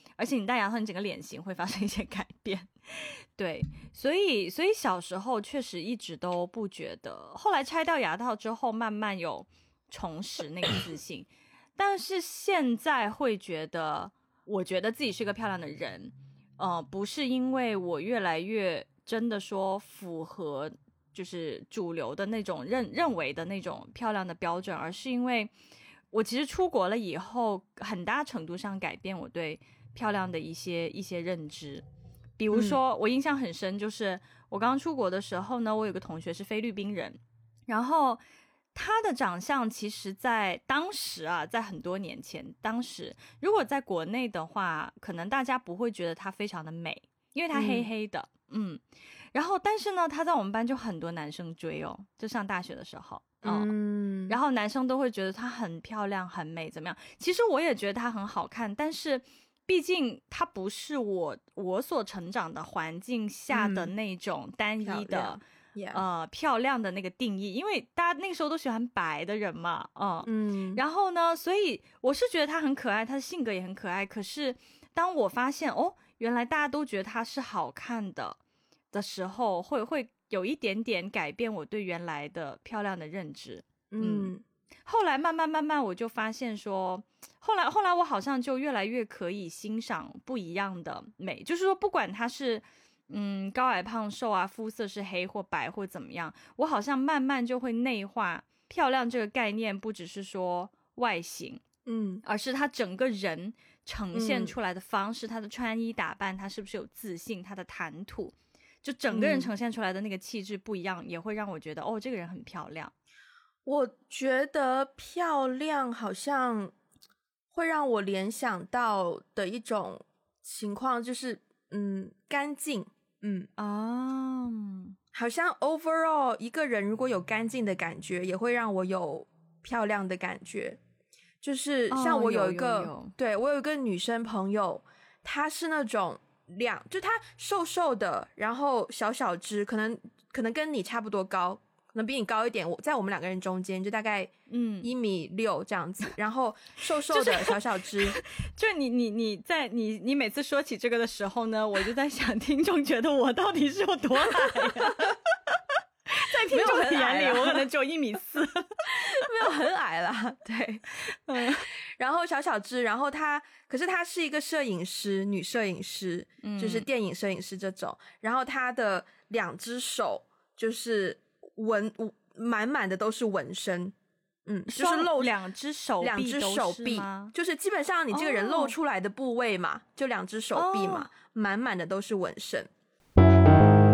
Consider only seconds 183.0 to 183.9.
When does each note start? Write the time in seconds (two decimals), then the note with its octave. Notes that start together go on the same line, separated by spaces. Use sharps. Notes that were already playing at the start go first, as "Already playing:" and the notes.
183.17 F#2 E4
183.46 D#3
183.60 G#2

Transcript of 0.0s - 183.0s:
而且你戴牙套，你整个脸型会发生一些改变，对，所以所以小时候确实一直都不觉得，后来拆掉牙套之后，慢慢有重拾那个自信，但是现在会觉得，我觉得自己是个漂亮的人。呃，不是因为我越来越真的说符合就是主流的那种认认为的那种漂亮的标准，而是因为我其实出国了以后，很大程度上改变我对漂亮的一些一些认知。比如说，我印象很深，就是我刚出国的时候呢，我有个同学是菲律宾人，然后。她的长相其实，在当时啊，在很多年前，当时如果在国内的话，可能大家不会觉得她非常的美，因为她黑黑的，嗯。然后，但是呢，她在我们班就很多男生追哦，就上大学的时候，嗯。然后男生都会觉得她很漂亮、很美，怎么样？其实我也觉得她很好看，但是毕竟她不是我我所成长的环境下的那种单一的。呃，漂亮的那个定义，因为大家那个时候都喜欢白的人嘛，嗯嗯，然后呢，所以我是觉得她很可爱，她的性格也很可爱。可是当我发现哦，原来大家都觉得她是好看的的时候，会会有一点点改变我对原来的漂亮的认知。嗯，后来慢慢慢慢，我就发现说，后来后来我好像就越来越可以欣赏不一样的美，就是说不管她是。嗯，高矮胖瘦啊，肤色是黑或白或怎么样，我好像慢慢就会内化漂亮这个概念，不只是说外形，嗯，而是他整个人呈现出来的方式，他的穿衣打扮，他是不是有自信，他的谈吐，就整个人呈现出来的那个气质不一样，也会让我觉得哦，这个人很漂亮。我觉得漂亮好像会让我联想到的一种情况，就是嗯，干净。嗯啊，好像 overall 一个人如果有干净的感觉，也会让我有 漂亮的感觉。就是像我有一个，对我有一个女生朋友，她是那种两，就她瘦瘦的，然后小小只，可能可能跟你差不多高。能比你高一点，我在我们两个人中间，就大概嗯一米六这样子，然后瘦瘦的小小只，就你你你在你你每次说起这个的时候呢，我就在想，听众觉得我到底是有多矮呀？在听众的眼里，我可能只有一米四， 没有很矮啦。对，嗯，然后小小只，然后他，可是他是一个摄影师，女摄影师，就是电影摄影师这种，然后他的两只手就是。纹满满的都是纹身，嗯，就是露两只手，两只手臂，就是基本上你这个人露出来的部位嘛，就两只手臂嘛，满满的都是纹身。